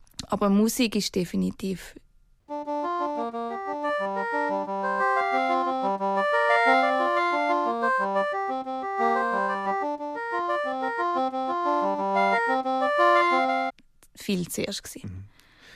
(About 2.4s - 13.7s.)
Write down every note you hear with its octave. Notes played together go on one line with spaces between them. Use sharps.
D4
D4
F4
D4
A#3
A#3
G4
D4
D5
G3
A#4
D4
G3
G3
C5
G4
F5
C4
F4
C4
G3
G3
D5
A#4
F5
C4
D5
F4
F5
D4
F4
A#3
C5
G3
D5
G4
C4
C4
G4
A#3
C5
G3
D5
G4
D4
D4
A#4
F4
D5
C4
A#4
F4
C4
C4
F4
D4
G3
G3
F5
A#4
C4
C4
D5
F4
F5
C4
F5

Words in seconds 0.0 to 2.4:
aber Musik ist definitiv